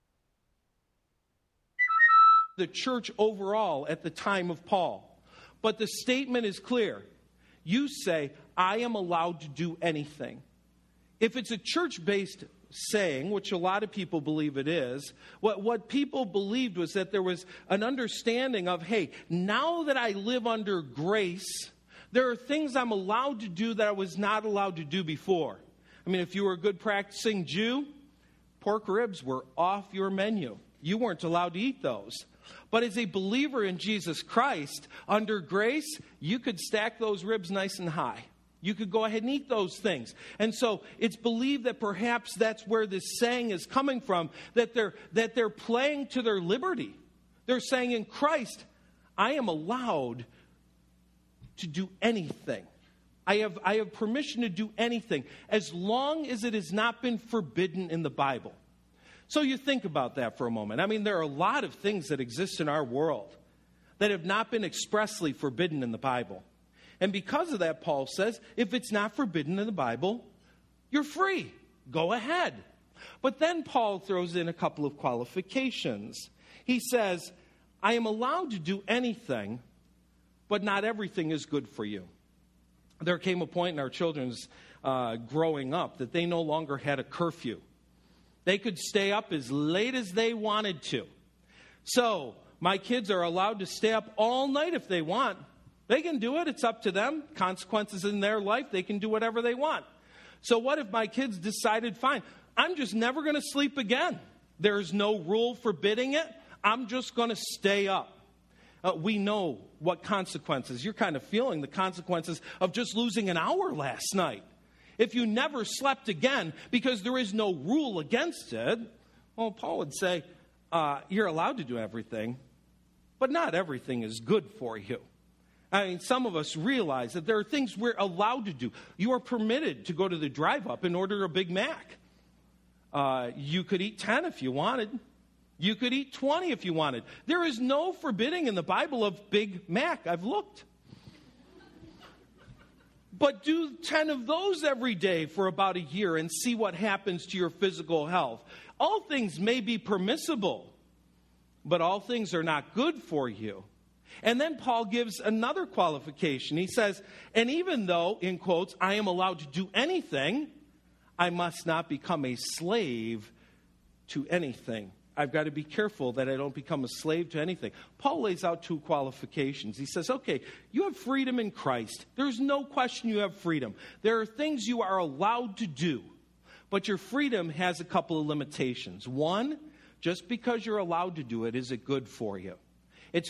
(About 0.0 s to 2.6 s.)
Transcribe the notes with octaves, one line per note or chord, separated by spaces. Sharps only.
B6
E6
A#6
E6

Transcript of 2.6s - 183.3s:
the church overall at the time of Paul. But the statement is clear. You say, I am allowed to do anything. If it's a church based saying, which a lot of people believe it is, what, what people believed was that there was an understanding of, hey, now that I live under grace, there are things I'm allowed to do that I was not allowed to do before. I mean, if you were a good practicing Jew, pork ribs were off your menu. You weren't allowed to eat those. But as a believer in Jesus Christ, under grace, you could stack those ribs nice and high. You could go ahead and eat those things. And so it's believed that perhaps that's where this saying is coming from, that they're, that they're playing to their liberty. They're saying, in Christ, I am allowed to do anything. I have, I have permission to do anything as long as it has not been forbidden in the Bible. So you think about that for a moment. I mean, there are a lot of things that exist in our world that have not been expressly forbidden in the Bible. And because of that, Paul says, if it's not forbidden in the Bible, you're free. Go ahead. But then Paul throws in a couple of qualifications. He says, I am allowed to do anything, but not everything is good for you. There came a point in our children's uh, growing up that they no longer had a curfew. They could stay up as late as they wanted to. So, my kids are allowed to stay up all night if they want. They can do it, it's up to them. Consequences in their life, they can do whatever they want. So, what if my kids decided, fine, I'm just never going to sleep again? There's no rule forbidding it. I'm just going to stay up. Uh, we know what consequences. You're kind of feeling the consequences of just losing an hour last night. If you never slept again because there is no rule against it, well, Paul would say, uh, you're allowed to do everything, but not everything is good for you. I mean, some of us realize that there are things we're allowed to do. You are permitted to go to the drive up and order a Big Mac. Uh, you could eat 10 if you wanted. You could eat 20 if you wanted. There is no forbidding in the Bible of Big Mac. I've looked. But do 10 of those every day for about a year and see what happens to your physical health. All things may be permissible, but all things are not good for you. And then Paul gives another qualification. He says, and even though, in quotes, I am allowed to do anything, I must not become a slave to anything. I've got to be careful that I don't become a slave to anything. Paul lays out two qualifications. He says, okay, you have freedom in Christ. There's no question you have freedom. There are things you are allowed to do, but your freedom has a couple of limitations. One, just because you're allowed to do it, is it good for you? It's